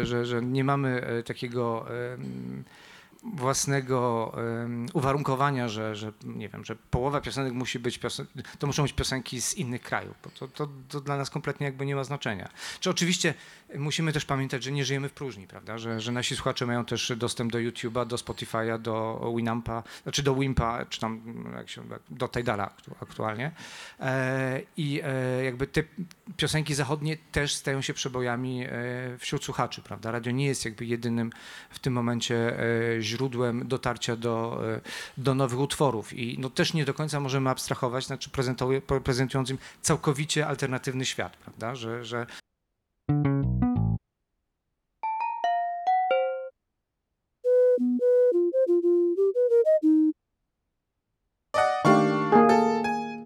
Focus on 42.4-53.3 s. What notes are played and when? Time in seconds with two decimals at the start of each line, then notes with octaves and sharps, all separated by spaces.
43.09 D3
43.25 C#3
43.43 B1
43.62 B3
43.76 A1
45.03 A5
45.21 A#5
45.44 F5
45.87 F#5
46.11 C5
47.44 B4
47.79 B3
48.00 B4
48.33 F4
48.53 C5
48.68 F4
48.83 F4
49.17 G4
49.35 B4
49.50 A#4
49.65 D#5
49.83 D#4
51.54 D5 D#5 F#5
51.85 D#3 A3 D4 G4 F5 C#6
52.32 A#3 G#4
52.49 A4
52.84 G#5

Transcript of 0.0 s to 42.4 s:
że, że nie mamy e, takiego... własnego um, uwarunkowania, że, że nie wiem, że połowa piosenek musi być, piosen to muszą być piosenki z innych krajów, bo to, to, to, dla nas kompletnie jakby nie ma znaczenia. Czy oczywiście musimy też pamiętać, że nie żyjemy w próżni, prawda, że, że nasi słuchacze mają też dostęp do YouTube'a, do Spotify'a, do Winampa, znaczy do Wimpa, czy tam jak się, do Tidala aktualnie e, i e, jakby te piosenki zachodnie też stają się przebojami e, wśród słuchaczy, prawda, radio nie jest jakby jedynym w tym momencie e, źródłem dotarcia do, e, do nowych utworów. I no też nie do końca możemy abstrahować, znaczy prezentując im całkowicie alternatywny świat, prawda? Że, że,